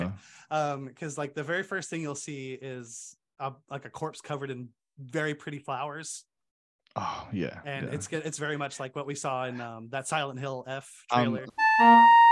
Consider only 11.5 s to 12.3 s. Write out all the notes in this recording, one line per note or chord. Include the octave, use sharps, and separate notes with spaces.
A5
A#3 A#5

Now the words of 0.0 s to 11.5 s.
no. Um, because like the very first thing you'll see is a, like a corpse covered in very pretty flowers, Oh yeah. and yeah. it's good. It's very much like what we saw in um that Silent Hill F I'm, trailer.